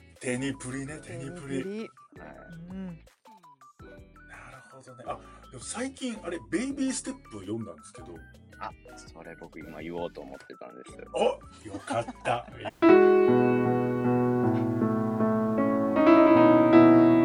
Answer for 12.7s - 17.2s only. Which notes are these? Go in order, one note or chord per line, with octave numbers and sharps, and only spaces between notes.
E4
G#3 F#4
B2
B2
B2
A2
A3
A3
C#4
C#4 D#4
E4
D#4
E4
B2 D#4
B2 E4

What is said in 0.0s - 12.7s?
テニプリね、テニプリ。はい。うん。なるほどね。あ、でも最近、あれ、ベイビーステップ読んだんですけど、あ、それ僕今言おうと思ってたんですよ。およかった。